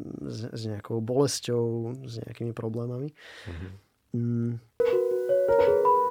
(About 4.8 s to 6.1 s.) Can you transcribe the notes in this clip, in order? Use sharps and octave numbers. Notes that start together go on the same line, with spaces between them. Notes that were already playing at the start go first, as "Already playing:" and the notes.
Already playing: A#4 B4
F#4
F#4
C#5
A#4 C#5
B4
G#4 A#4
B5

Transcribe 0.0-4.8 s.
s, s nejakou bolesťou, s nejakými problémami. Mm-hmm.